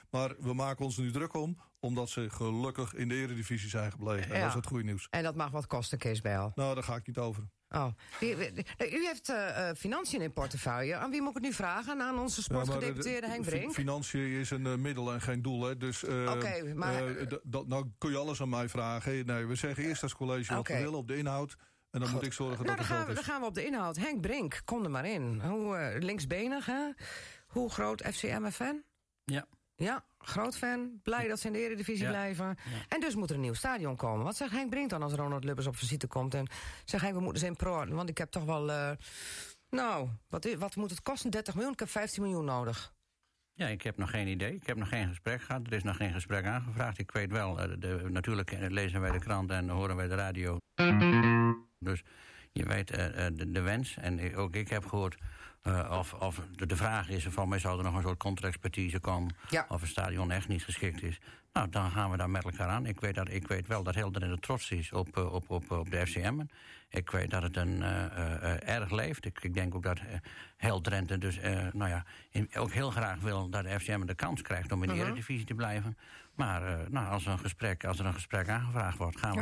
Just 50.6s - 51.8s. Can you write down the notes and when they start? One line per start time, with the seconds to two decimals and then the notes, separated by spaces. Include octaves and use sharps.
50.79 F3
50.90 G#2
51.01 F3
51.12 A#2
51.23 A#2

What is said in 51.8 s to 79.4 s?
Dus je weet eh, eh, de, de wens. En ook ik heb gehoord eh, of, of de, de vraag is... van mij zou er nog een soort contraexpertise komen... Ja. of een stadion echt niet geschikt is. Nou, dan gaan we daar met elkaar aan. Ik weet, dat, ik weet wel dat heel er trots is op, op, op, op de FCM. Ik weet dat het een, erg leeft. Ik, ik denk ook dat heel Drenthe dus nou ja, in- ook heel graag wil dat de FCM de kans krijgt om in de Mhm. Eredivisie te blijven. Maar eh, nou, als, er een gesprek, als er een gesprek aangevraagd wordt, gaan we